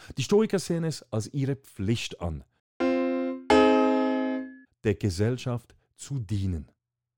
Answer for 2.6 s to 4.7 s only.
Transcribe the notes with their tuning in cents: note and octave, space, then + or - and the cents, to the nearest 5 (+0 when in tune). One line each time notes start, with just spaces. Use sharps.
C4 +0 F4 -10
C4 +0 D#4 +30 G#4 +35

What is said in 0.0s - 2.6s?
die Stoiker sehen es als ihre Pflicht an,